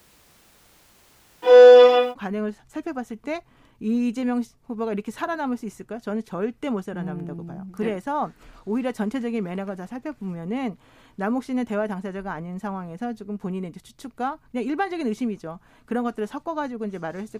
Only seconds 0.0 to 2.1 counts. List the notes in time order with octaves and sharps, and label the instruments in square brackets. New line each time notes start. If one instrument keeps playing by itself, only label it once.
[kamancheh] B3 B4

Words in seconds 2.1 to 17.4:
관행을 살펴봤을 때 이재명 후보가 이렇게 살아남을 수 있을까? 저는 절대 못 살아남는다고 음. 봐요. 네. 그래서 네. 오히려 전체적인 매너가 다 살펴보면은 남욱 씨는 대화 당사자가 아닌 상황에서 조금 본인의 이제 추측과 그냥 일반적인 의심이죠. 그런 것들을 섞어가지고 이제 말을 했을